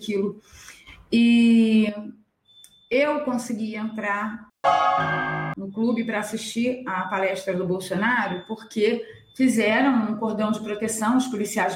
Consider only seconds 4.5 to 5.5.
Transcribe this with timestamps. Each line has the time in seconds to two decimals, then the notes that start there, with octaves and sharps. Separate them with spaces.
4.64 C#5 F5 F#5 G#5 C#6 D#6
4.98 G#1 G6